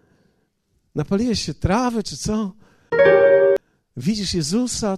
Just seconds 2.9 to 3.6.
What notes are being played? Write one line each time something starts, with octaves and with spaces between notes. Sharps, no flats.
A#4
C#5
G4